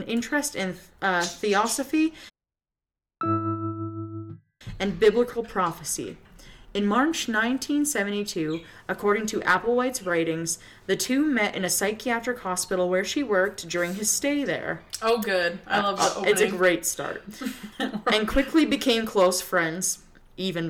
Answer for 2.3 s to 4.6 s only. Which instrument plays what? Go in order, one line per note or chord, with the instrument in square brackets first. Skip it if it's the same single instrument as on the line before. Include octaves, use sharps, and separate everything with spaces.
[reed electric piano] G#2 E4 E6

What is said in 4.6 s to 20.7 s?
and biblical prophecy. In March 1972, according to Applewhite's writings, the two met in a psychiatric hospital where she worked during his stay there. Oh, good. I love the Uh, it's a great start. and quickly became close friends. Even